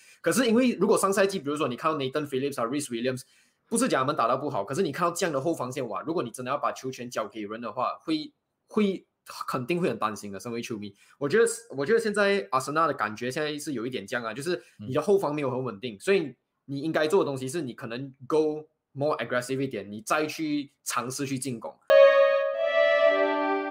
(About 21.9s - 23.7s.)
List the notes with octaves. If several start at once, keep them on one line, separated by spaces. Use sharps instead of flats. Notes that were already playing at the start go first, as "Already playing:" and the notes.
Already playing: C#5 D#5
D5 E5
D4 G4